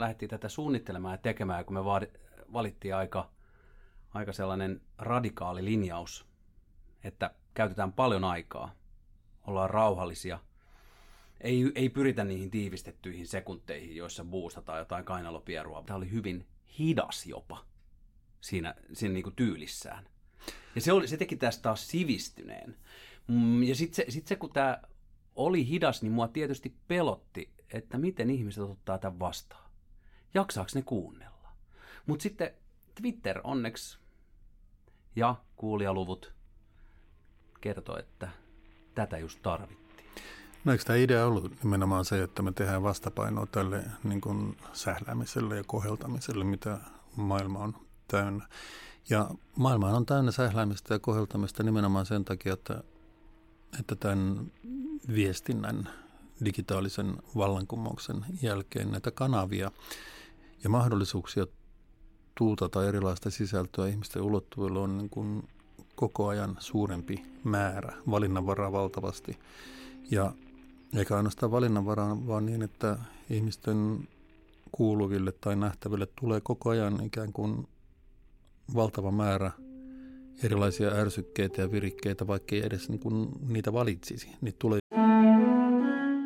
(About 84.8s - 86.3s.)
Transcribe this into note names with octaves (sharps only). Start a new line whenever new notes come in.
A3
B3
C#4